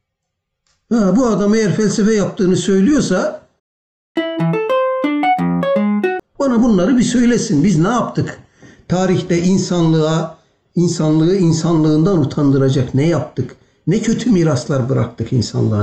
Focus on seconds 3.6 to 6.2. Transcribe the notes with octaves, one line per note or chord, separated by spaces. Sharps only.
E4
E3
A4
C5
D4
F#5
F2
C#5
G#3
F#4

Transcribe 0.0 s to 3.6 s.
Ha, bu adam eğer felsefe yaptığını söylüyorsa